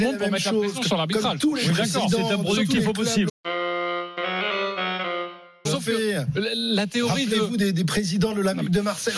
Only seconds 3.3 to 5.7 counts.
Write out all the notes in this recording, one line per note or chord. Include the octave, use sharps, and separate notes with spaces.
F3
F3
F#3
G#3
G3
F#3
F#3
F3